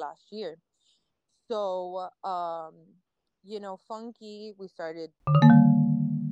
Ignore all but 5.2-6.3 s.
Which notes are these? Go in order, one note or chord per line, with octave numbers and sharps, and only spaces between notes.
D3
D#3
A#3
G3